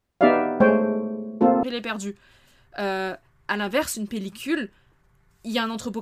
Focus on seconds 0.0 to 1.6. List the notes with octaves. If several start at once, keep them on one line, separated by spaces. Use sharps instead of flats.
B3 D#4 G4 D5 E5 F5
G#3 A3 C5 C#5 G5
A#3 C4 F4 A4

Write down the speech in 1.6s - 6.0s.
il est perdu. Euh, à l'inverse, une pellicule, il y a un entrepôt